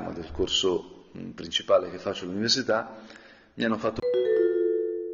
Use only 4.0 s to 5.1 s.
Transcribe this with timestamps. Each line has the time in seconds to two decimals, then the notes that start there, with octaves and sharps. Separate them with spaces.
4.02 B4
4.14 F#4
4.25 A4
4.37 F4